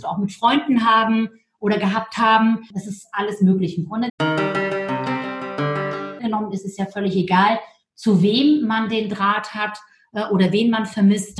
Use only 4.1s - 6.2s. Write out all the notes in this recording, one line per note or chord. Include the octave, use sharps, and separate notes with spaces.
D#3
G3
G3
G3
C3
G3 C4
G3
G3
D3
G3
G3